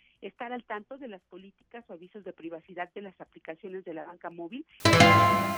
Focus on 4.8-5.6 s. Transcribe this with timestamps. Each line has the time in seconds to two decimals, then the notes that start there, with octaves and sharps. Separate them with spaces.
4.85 E4
4.93 E3
5.00 F4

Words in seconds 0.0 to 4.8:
estar al tanto de las políticas o avisos de privacidad de las aplicaciones de la banca móvil,